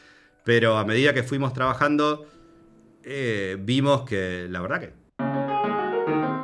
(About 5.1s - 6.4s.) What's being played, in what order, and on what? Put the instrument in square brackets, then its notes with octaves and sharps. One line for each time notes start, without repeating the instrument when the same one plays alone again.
[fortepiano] C#3
C#4
G#4
G#3
F#4
A#4
D#3
C4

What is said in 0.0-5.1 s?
Pero a medida que fuimos trabajando, eh, vimos que la verdad que